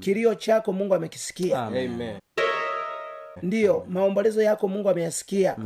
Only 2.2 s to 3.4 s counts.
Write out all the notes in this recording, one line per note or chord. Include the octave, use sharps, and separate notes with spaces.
A#4 C#5 D#5 E5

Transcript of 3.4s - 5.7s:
ndiyo maombolezo yako mungu ameyasikia.